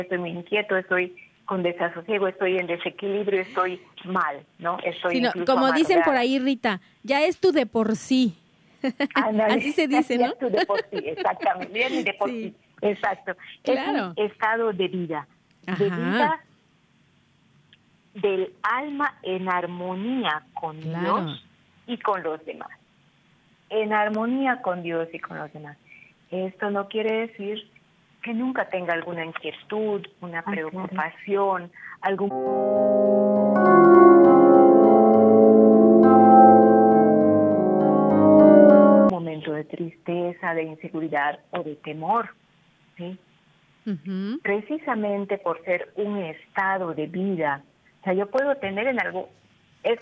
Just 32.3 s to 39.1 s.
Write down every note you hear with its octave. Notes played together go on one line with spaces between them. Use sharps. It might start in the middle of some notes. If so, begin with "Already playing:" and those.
Already playing: C3 G4
G#3
C3
G#3
C#3
F#4
E3 F4
F#4
C#3 F4
C#3 C4
A3
C#3
A2
A3
F3
A2 C4
A2
A3
D#3
G#2
F#3
D#3 C#4
G#2 D#4
F#3 D4
G#3 C#4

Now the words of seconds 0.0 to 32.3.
estoy muy inquieto, estoy con desasosiego, estoy en desequilibrio, estoy mal, ¿no? Estoy como dicen por ahí, Rita, ya es tu de por sí. Así se dice, ¿no? Es tu de por sí, exactamente, bien de por sí. Exacto. Claro. Es un estado de vida, de vida del alma en armonía con Dios y con los demás. En armonía con Dios y con los demás. Esto no quiere decir que nunca tenga alguna inquietud, una preocupación, algún